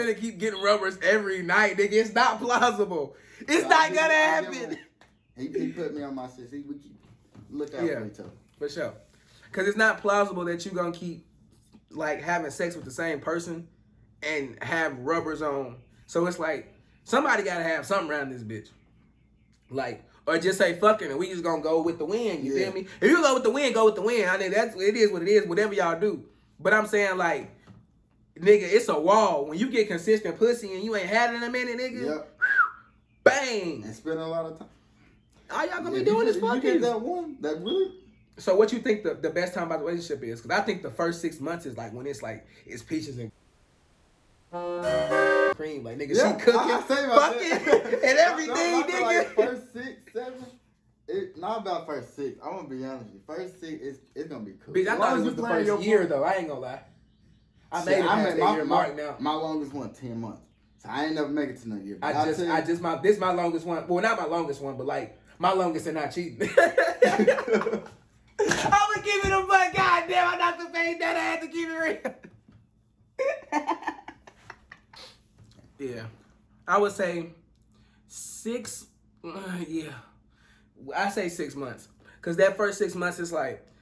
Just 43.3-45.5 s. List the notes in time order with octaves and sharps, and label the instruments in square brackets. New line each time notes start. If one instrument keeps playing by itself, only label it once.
[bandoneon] F3
[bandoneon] D2 F#6 [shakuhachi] D#5
[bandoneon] D#4 G4 C#5 [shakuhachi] C5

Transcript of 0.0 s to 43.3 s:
finna keep getting rubbers every night, nigga. It's not plausible. It's So not gonna happen. He, he put me on my shit. See, we keep look out Yeah. for each other. For sure. Cause it's not plausible that you're gonna keep like having sex with the same person and have rubbers on. So it's like somebody gotta have something around this bitch. Like, or just say fucking and we just gonna go with the wind, you Yeah. feel me? If you go with the wind, go with the wind. I mean that's it is what it is, whatever y'all do. But I'm saying like nigga, it's a wall. When you get consistent pussy and you ain't had it in a minute, nigga, Yep. bang. And spend a lot of time. All y'all gonna If be doing get- is if you get that one, that really. So what you think the, the best time about the relationship is? Because I think the first six months is like when it's like it's peaches and